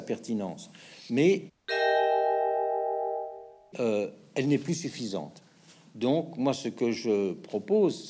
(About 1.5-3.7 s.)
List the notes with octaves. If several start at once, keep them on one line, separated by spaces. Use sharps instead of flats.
G4 A#4 D#5 E5 G5 G#5